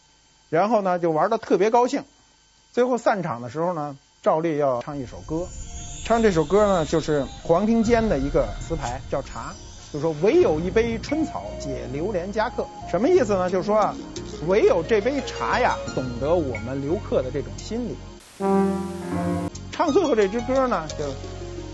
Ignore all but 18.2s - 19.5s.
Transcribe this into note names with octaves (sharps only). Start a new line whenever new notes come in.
F2 G3
F2
G2 F3